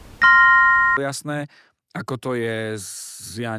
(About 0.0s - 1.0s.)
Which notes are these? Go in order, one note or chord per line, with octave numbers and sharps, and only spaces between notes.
C6 F6 A#6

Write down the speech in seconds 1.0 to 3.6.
jasné. Ako to je, ja